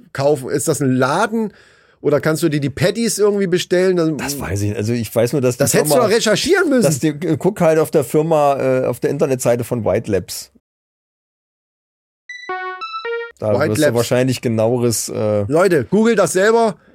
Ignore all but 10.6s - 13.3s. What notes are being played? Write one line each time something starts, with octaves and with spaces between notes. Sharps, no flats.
B6
F#4
E6
A#4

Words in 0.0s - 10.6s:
kaufen. Ist das ein Laden oder kannst du dir die Patties irgendwie bestellen? Dann- Das weiß ich nicht. Also ich weiß nur, dass das hättest du Firma, doch recherchieren müssen. dass die, äh, guck halt auf der Firma, äh, auf der Internetseite von White Labs.